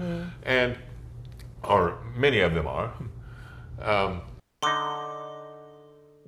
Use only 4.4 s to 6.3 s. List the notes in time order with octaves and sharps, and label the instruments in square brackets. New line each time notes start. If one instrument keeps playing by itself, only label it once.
[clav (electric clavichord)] D3 D#4 [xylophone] C6 D6